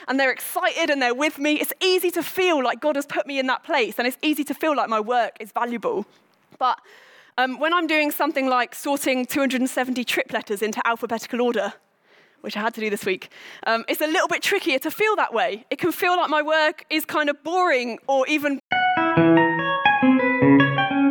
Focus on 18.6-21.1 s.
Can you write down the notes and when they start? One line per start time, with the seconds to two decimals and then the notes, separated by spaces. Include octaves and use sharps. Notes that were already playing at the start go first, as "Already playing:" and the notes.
18.72 F#5
18.97 E4
19.17 E3
19.37 A#5
19.59 C#5
19.86 G#5
20.03 C4
20.19 B4
20.42 C#3
20.60 C#5
20.78 G5
20.91 C#4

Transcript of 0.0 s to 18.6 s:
and they're excited and they're with me, it's easy to feel like God has put me in that place and it's easy to feel like my work is valuable. But um, when I'm doing something like sorting 270 trip letters into alphabetical order, which I had to do this week, um, it's a little bit trickier to feel that way. It can feel like my work is kind of boring or even